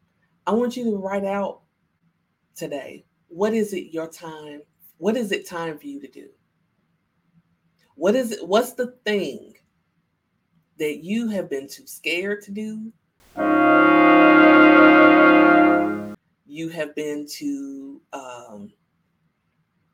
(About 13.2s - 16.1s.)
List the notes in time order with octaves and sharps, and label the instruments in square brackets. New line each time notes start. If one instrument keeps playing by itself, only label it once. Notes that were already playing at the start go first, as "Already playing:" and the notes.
[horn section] G#2 F3 C#4 D#4 D#5 F5